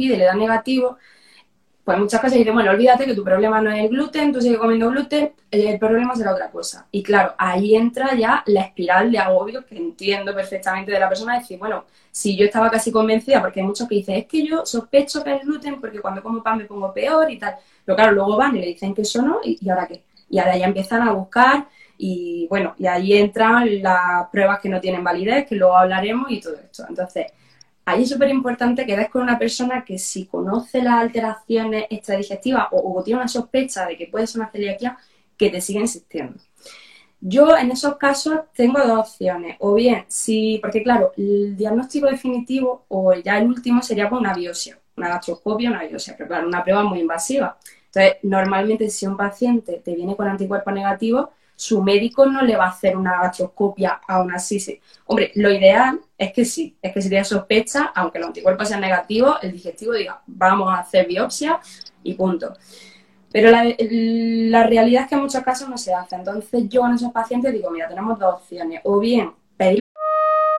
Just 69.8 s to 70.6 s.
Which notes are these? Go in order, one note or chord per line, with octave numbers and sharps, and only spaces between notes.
D#5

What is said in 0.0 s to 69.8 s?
pide y le da negativo, pues muchas cosas dicen, bueno, olvídate que tu problema no es el gluten, tú sigues comiendo gluten, el problema será otra cosa. Y claro, ahí entra ya la espiral de agobio que entiendo perfectamente de la persona, decir, bueno, si yo estaba casi convencida, porque hay muchos que dicen, es que yo sospecho que es gluten porque cuando como pan me pongo peor y tal. Pero claro, luego van y le dicen que eso no, y, ahora qué. Y ahora ya empiezan a buscar y bueno, y ahí entran las pruebas que no tienen validez, que luego hablaremos y todo esto. Entonces, ahí es súper importante que des con una persona que si conoce las alteraciones extradigestivas o, o, tiene una sospecha de que puede ser una celiaquía, que te siga insistiendo. Yo en esos casos tengo dos opciones. O bien, si, porque claro, el diagnóstico definitivo o ya el último sería con una biopsia, una gastroscopia, una biopsia, pero claro, una prueba muy invasiva. Entonces, normalmente si un paciente te viene con anticuerpos negativos, su médico no le va a hacer una gastroscopia aún así. Sí. Hombre, lo ideal es que sí, es que si tiene sospecha, aunque los anticuerpos sean negativos, el digestivo diga, vamos a hacer biopsia y punto. Pero la, realidad es que en muchos casos no se hace. Entonces yo en esos pacientes digo, mira, tenemos dos opciones. O bien pedir